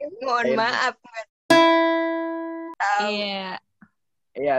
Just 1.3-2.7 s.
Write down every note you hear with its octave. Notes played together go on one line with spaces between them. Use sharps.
E4